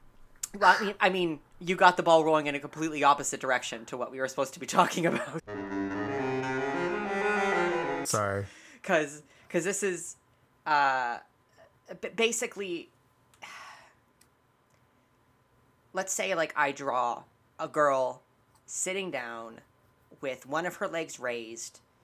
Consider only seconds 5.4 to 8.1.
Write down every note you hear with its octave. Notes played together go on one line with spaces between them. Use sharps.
G#2
G2
G2
G2
G#2
C#3
C3
C3
C#3
F3
G#3
G3
G#3
G3
F3
E3
C#3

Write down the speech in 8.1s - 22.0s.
Sorry. because because this is uh basically let's say like i draw a girl sitting down with one of her legs raised